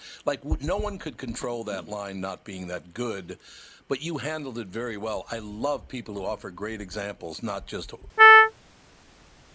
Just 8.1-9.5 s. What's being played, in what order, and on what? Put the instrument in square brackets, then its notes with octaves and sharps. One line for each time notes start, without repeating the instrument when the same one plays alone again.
[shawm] A4